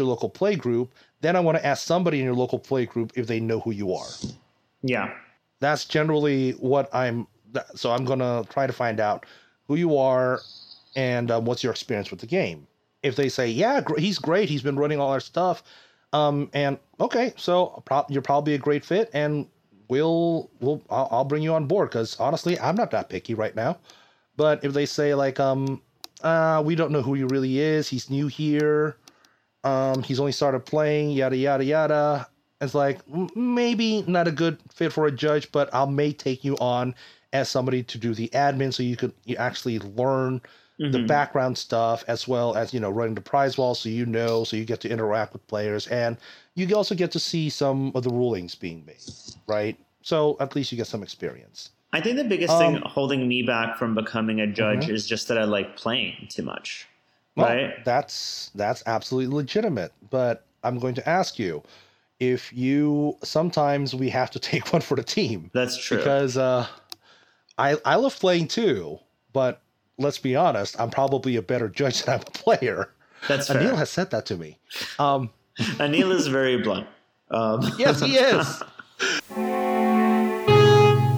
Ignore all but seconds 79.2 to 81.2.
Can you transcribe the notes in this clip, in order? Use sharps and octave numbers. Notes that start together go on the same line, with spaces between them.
A3 C4 F#4
A2 C3 G#4